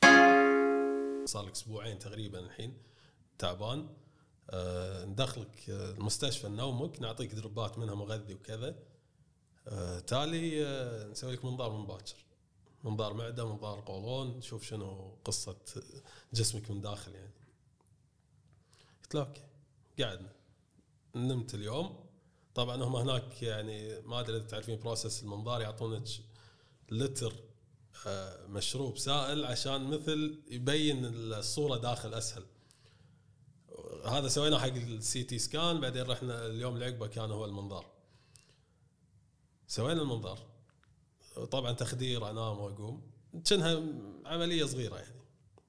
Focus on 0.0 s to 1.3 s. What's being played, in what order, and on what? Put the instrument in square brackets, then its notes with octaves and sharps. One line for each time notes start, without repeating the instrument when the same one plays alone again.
[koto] C#4 F4 G#4 F5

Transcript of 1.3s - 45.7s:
صار لك أسبوعين تقريبا الحين تعبان. آه ندخلك آه، المستشفى نومك نعطيك دربات منها مغذي وكذا. آه تالي آه نسوي لك منظار من باكر منظار معدة منظار قولون نشوف شنو قصة جسمك من داخل يعني. قلت له okay قعدنا نمت اليوم. طبعا هم هناك يعني ما أدري إذا تعرفين process المنظار يعطونك لتر آه، مشروب سائل عشان مثل يبين الصورة داخل أسهل. هذا سويناه حق ال CT scan بعدين رحنا اليوم اللي عقبه كان هو المنظار سوينا المنظار طبعا تخدير أنام وأقوم. كأنها عملية صغيرة يعني.